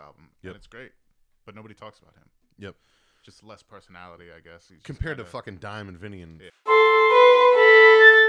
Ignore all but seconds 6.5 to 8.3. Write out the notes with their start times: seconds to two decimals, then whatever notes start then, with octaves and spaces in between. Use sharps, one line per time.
6.67 A4 C6
7.11 B4
7.55 A4 B5
7.99 A6
8.13 A6